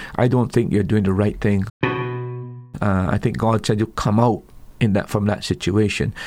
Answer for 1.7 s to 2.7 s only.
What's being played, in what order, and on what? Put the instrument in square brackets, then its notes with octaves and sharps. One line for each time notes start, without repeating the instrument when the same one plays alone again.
[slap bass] B2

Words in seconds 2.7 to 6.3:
Uh, I think God said you come out in that from that situation.